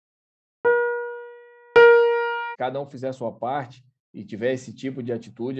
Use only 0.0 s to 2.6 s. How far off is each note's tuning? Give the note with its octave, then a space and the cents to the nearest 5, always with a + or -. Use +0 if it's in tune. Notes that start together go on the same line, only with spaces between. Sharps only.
A#4 +45
A#4 +15